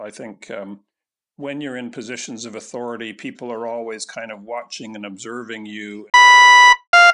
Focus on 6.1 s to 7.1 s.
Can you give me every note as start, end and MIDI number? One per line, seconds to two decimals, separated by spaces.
6.14 6.72 83
6.93 7.10 77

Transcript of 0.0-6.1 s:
I think um, when you're in positions of authority, people are always kind of watching and observing you,